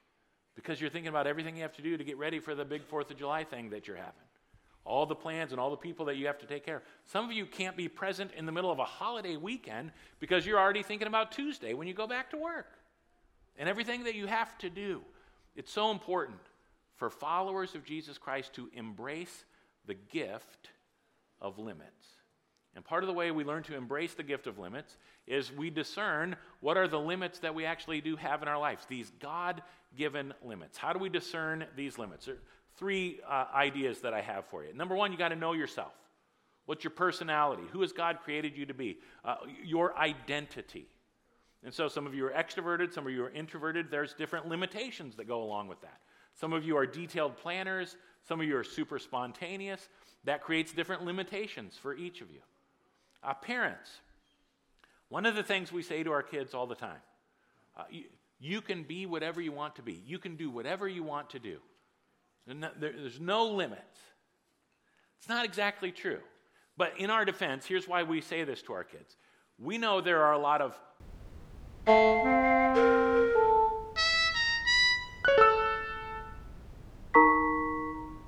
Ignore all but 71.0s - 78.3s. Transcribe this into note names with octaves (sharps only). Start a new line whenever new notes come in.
A3 F5
C4
A#4
A4
E5
A#5
B5
C#5 F#6
A4 E6
D#4 A#4 A#5 C#6 B6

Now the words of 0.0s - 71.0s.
because you're thinking about everything you have to do to get ready for the big Fourth of July thing that you're having. All the plans and all the people that you have to take care of. Some of you can't be present in the middle of a holiday weekend because you're already thinking about Tuesday when you go back to work and everything that you have to do. It's so important for followers of Jesus Christ to embrace the gift of limits. And part of the way we learn to embrace the gift of limits is we discern what are the limits that we actually do have in our lives, these God given limits. How do we discern these limits? There are three uh, ideas that I have for you. Number one, you got to know yourself. What's your personality? Who has God created you to be? Uh, your identity. And so some of you are extroverted, some of you are introverted. There's different limitations that go along with that. Some of you are detailed planners, some of you are super spontaneous. That creates different limitations for each of you. Uh, parents, one of the things we say to our kids all the time uh, you, you, can be whatever you want to be, you can do whatever you want to do. There's no limits. It's not exactly true. But in our defense, here's why we say this to our kids we know there are a lot of